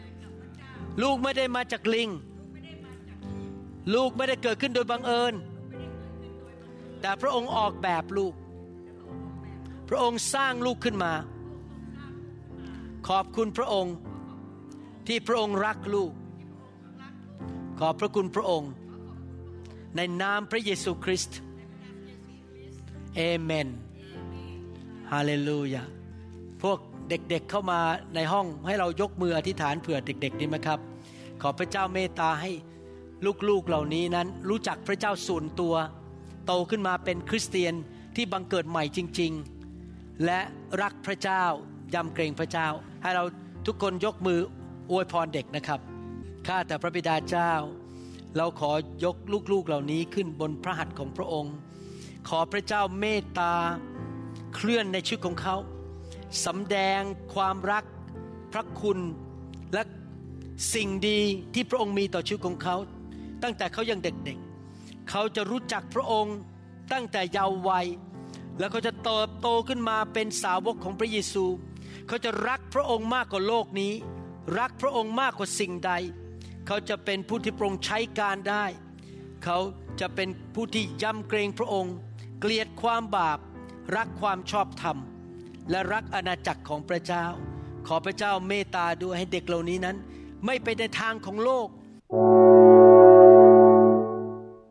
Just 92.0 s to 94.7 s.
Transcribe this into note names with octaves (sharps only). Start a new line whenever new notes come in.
A2 F#4